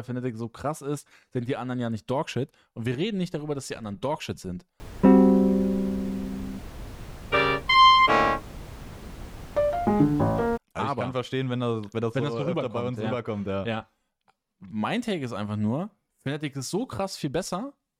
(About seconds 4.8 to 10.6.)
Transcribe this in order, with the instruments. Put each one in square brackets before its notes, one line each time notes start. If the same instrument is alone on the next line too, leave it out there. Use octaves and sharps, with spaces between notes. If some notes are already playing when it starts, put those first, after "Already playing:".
[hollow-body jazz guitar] G3 C4 F#4
[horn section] C#3 G3 G4 A#4 D5
C6
A2 D3 G#3 A#3 C4 C#4
[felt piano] D5
F5
G#3
D3
A1
A#3